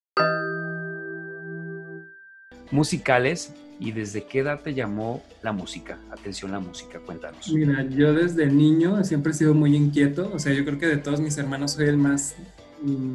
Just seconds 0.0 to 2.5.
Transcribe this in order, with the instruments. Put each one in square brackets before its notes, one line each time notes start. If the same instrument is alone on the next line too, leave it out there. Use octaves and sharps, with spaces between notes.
[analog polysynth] E3 G4 [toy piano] B4 D#5 [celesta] D#6 [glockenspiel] G6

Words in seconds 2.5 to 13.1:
musicales y desde qué edad te llamó la música? Atención la música, cuéntanos. Mira, yo desde niño siempre he sido muy inquieto, o sea, yo creo que de todos mis hermanos soy el más